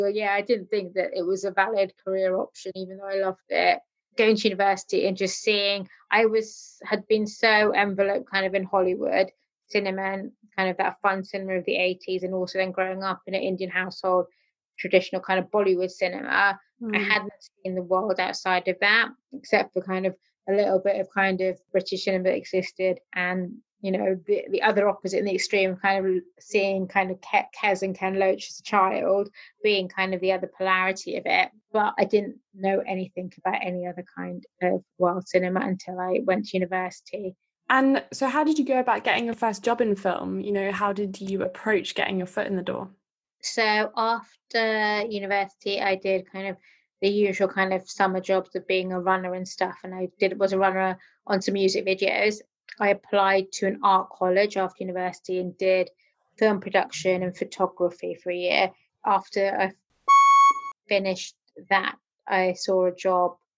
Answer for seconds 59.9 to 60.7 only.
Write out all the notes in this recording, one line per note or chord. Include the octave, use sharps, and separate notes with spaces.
C#6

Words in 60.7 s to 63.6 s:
finished that, I saw a job,